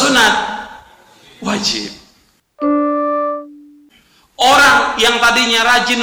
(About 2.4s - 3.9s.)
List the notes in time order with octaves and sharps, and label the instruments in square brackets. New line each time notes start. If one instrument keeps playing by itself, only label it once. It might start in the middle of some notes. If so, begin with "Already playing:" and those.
[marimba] D4 C5 [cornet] D5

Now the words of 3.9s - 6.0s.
Orang yang tadinya rajin